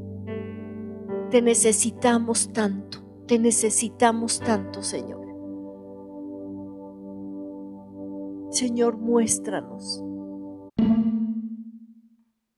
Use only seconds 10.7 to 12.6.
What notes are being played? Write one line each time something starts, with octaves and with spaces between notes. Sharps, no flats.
A3 A#3